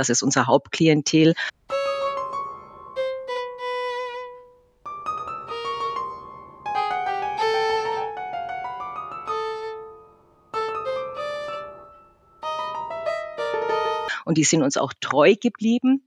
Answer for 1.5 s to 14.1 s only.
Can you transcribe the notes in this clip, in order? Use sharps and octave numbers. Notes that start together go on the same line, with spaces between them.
C#5 E6
D#6
C#6
C6
C#6
C5
B4
B4
D6
D#6
D#6
E6
A#4 D#6
C#6
C#6
C6
G#5
G#4 G5
F#5
G4 G5
G#5
A4 A5
G5
A5
A#5
G5
G#5
F#5
F5
F#5
B5
D6
D#6
E6
A4 D#6
A4 E6
E6
D#6
C5
D6
D5 D#6
E6
D#5 A#5
B5
A#5
E5
D#5 E5
A#4 D5
A4
A#4
A4 D#5
A4